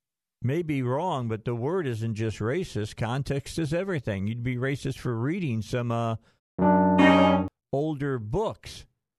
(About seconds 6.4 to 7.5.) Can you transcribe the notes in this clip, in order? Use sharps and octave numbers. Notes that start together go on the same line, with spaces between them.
F#2 D4
G3 C#4 D#4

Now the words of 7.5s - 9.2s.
older books,